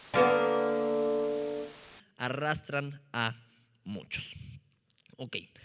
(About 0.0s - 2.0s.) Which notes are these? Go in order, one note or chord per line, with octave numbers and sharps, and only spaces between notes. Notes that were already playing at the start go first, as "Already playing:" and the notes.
D3 A#3 B3